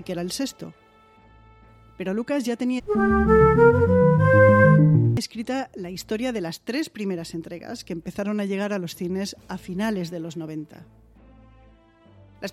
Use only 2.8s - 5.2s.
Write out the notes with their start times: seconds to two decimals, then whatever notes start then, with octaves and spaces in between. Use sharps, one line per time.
2.88 G#4
2.95 A3 G4
3.10 C#2
3.26 F3 A4
3.41 C#3
3.56 B3 A#4
3.72 F#2 B4
3.79 A#4
3.85 F#3 B4
4.02 D#3
4.18 G#2 C5
4.33 G#2
4.49 G#3
4.64 D#3
4.79 D4
4.95 A#2